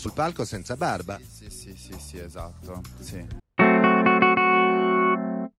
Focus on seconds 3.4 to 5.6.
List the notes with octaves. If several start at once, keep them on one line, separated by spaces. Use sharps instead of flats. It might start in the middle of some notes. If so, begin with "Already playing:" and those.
F#3 A3 C4 F#4
F#4
F#4
F#4
F#4